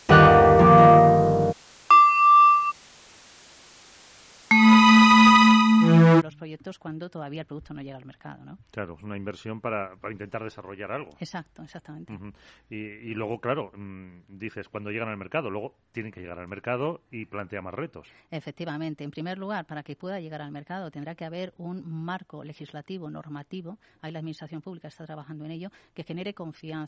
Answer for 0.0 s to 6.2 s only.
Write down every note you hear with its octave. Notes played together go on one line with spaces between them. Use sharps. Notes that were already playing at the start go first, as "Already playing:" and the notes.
G1 D#2 G4 D#5 F#5 F#6
F3 A#3 D5
D#4
D6
A3 B5 D#6
E3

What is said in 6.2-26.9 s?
los proyectos, cuando todavía el producto no llega al mercado, ¿no? Claro, es una inversión para, para intentar desarrollar algo. Exacto, exactamente. y, luego, claro, mm, dices, cuando llegan al mercado, luego tienen que llegar al mercado y plantea más retos. Efectivamente. En primer lugar, para que pueda llegar al mercado, tendrá que haber un marco legislativo, normativo, ahí la Administración Pública está trabajando en ello, que genere confianza